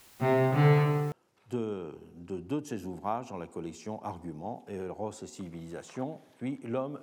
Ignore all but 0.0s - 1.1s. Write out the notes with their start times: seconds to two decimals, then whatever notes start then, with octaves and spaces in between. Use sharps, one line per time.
0.21 C3
0.55 D3